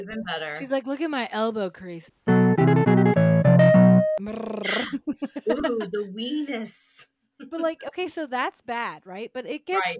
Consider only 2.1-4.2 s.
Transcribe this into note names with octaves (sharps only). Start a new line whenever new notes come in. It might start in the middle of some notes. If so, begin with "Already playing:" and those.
B2 F#3 A4
C3 E3 G4
G#4
A4
B2 F#3 G#4
G4
G#4
A2 E3 C#5
C3 F3 D5
D#5
B2 F#3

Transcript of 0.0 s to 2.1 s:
even better. She's like, look at my elbow crease.